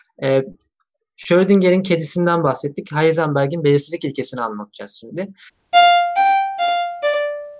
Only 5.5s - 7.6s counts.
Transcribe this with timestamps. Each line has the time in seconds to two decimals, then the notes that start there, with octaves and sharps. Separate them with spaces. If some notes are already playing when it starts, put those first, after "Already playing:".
5.74 F5
6.16 G5
6.59 F5
7.03 D5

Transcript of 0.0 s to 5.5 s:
E, Schrödinger'in kedisinden bahsettik. Heisenberg'in belirsizlik ilkesini anlatacağız şimdi.